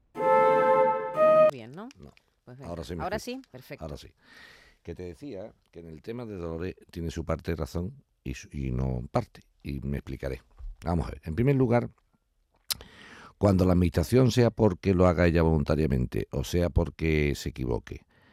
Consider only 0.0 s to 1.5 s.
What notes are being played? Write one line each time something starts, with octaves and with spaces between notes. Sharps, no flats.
A4 C5
D#5